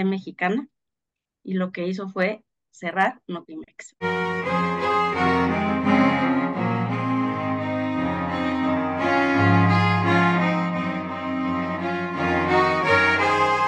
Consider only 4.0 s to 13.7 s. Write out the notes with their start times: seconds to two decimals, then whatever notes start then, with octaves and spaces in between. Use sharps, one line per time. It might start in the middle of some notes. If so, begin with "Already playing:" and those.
Already playing: F#2 F3 F#4 A#4
4.43 F2 C#3 F3 G#4 C5
4.78 G#4 C5
5.13 F2 C3 D#3 F#4 A#4
5.49 G#3 C4
5.83 F#2 C#3 F3 G#3 C4
6.18 F3
6.53 A#2 F3 F#3 A#3
6.88 G#3 C4
7.23 G#2 D#3
7.58 C4 D#4
7.94 F2 C#3 F3
8.28 C4 D#4
8.63 F#2 D#3
8.98 C#4 F4
9.34 G#2 F3
9.68 F4 G#4
10.03 G#2 F3 C#4 F4
10.39 C4 D#4
10.73 F#2 D#3 C4 D#4
11.09 C4 D#4
11.44 F#2 F3
11.78 C#4 F4
12.14 F2 D#3 C#4 F4
12.48 D#4 F#4
12.83 F#2 D#3 A#4 C#5
13.19 G#4 C5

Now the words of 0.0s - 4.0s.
mexicana y lo que hizo fue cerrar Notimex.